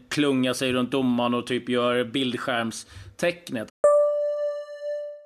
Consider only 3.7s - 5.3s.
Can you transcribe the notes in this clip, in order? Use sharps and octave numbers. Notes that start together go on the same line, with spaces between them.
D5